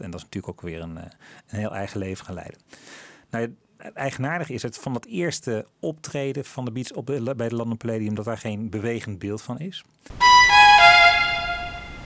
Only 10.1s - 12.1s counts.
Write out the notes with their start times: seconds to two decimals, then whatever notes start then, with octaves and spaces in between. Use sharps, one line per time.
10.22 B5
10.51 G#5
10.80 F5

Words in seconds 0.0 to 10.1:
En dat is natuurlijk ook weer een, eh, een heel eigen leven gaan leiden. Nou, het eigenaardige is het van dat eerste optreden van de Beats op bij de London Palladium dat daar geen bewegend beeld van is.